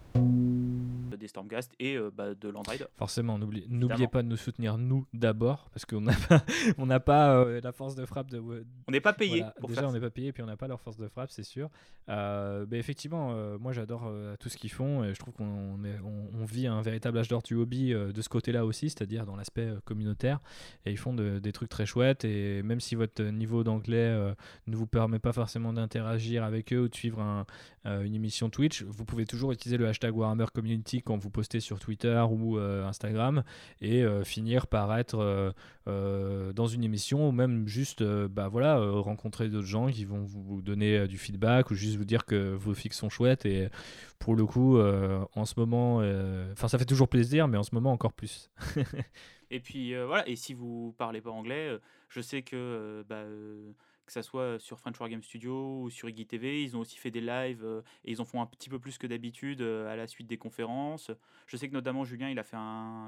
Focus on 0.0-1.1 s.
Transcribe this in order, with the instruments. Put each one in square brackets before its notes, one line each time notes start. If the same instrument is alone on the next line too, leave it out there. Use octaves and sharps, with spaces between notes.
[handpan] B2